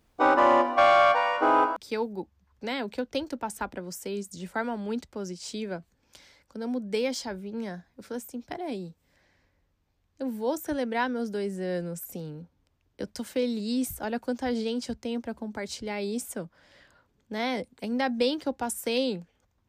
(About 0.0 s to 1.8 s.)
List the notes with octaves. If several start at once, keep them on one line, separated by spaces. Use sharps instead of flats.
C4 C#4 D#4 G4 B4 F#5
B3 C#4 F4 D5 B5
D5 F5 G5 C#6
B4 A#5
C4 D#4 E4 G#4 B4